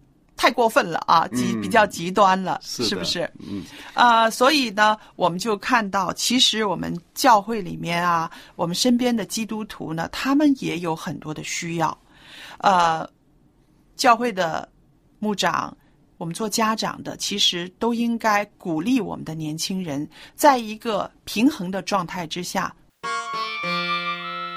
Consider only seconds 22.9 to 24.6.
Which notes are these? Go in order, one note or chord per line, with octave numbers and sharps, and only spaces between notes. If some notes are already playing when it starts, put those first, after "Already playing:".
A#3 C#6
C#6
A3
D6
F3
D6
E6